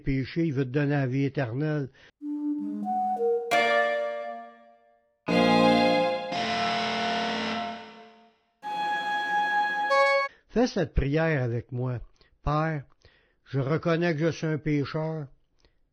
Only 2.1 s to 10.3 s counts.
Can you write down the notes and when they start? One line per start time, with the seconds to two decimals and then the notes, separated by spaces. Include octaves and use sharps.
2.22 D4
2.60 G#3
2.84 F#5
3.18 A#4
3.51 A#3 D5
5.28 A#1 F3 G#3 C5 F5 G#5
6.32 A3 F4
8.67 G#5
9.90 C#5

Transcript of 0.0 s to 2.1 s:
péchés, il veut te donner la vie éternelle.